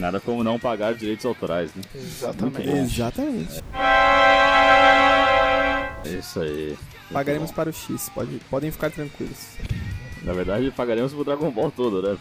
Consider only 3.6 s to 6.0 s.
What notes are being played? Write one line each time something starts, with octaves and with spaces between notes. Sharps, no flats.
C#4 C5 E5 G5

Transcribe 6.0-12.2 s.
É isso aí. Pagaremos para o X, pode, podem ficar tranquilos. Na verdade, pagaremos pro Dragon Ball todo, né?